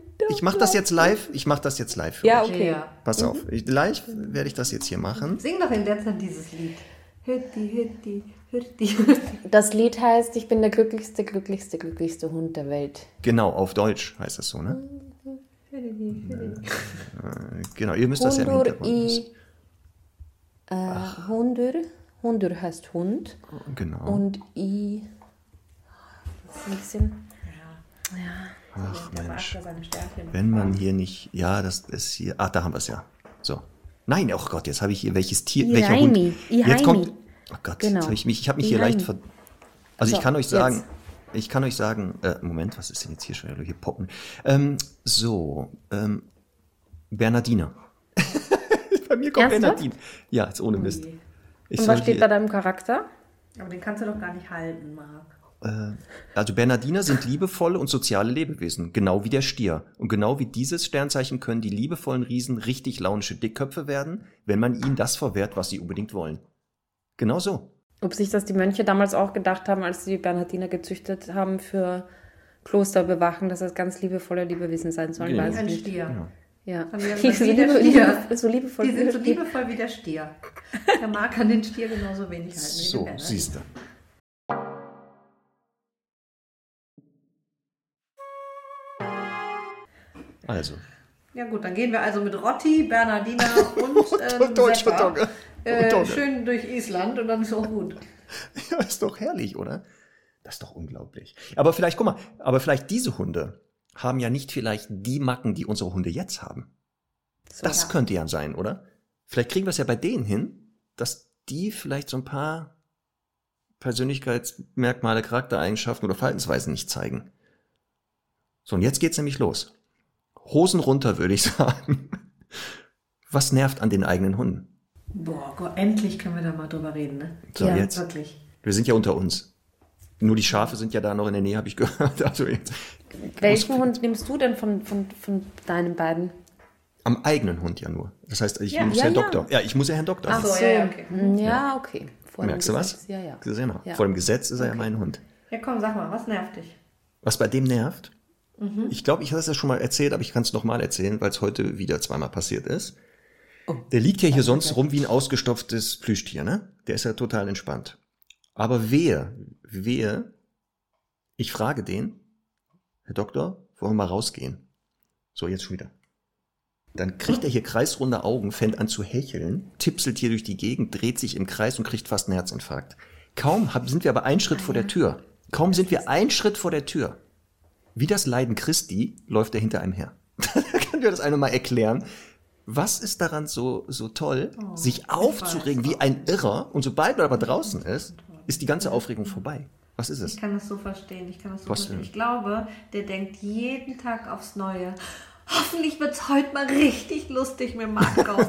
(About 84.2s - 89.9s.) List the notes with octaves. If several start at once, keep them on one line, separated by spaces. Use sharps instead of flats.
C#2 A#3 G4
C#5
A#2 G3 F4 G4 G#4 C6